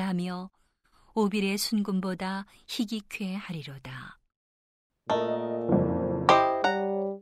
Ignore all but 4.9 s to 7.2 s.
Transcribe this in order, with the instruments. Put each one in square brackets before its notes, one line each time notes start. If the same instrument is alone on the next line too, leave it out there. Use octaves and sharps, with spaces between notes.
[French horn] A#2 [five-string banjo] A3 [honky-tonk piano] A#4 D#5
[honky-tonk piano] F#1 F2
[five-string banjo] E4 C5 D#5 [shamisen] G4
[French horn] G3 [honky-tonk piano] C#5 [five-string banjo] F#5 A#5